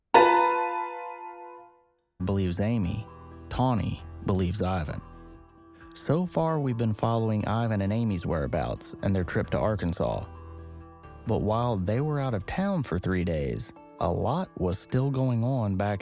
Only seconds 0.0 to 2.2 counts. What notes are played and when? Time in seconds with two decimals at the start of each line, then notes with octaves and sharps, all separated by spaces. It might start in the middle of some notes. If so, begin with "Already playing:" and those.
0.14 F4 B4 A5 A#5